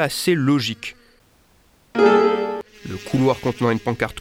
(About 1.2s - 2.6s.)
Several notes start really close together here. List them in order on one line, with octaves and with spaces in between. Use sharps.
A#3 G#4 G3 A4